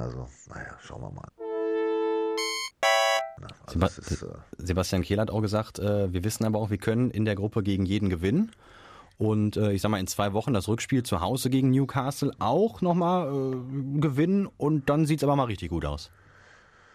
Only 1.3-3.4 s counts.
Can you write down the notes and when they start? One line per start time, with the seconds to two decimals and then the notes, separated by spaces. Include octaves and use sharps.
1.41 E4 A4
2.38 C6 C#7
2.83 C#5 E5 G5 B5 E6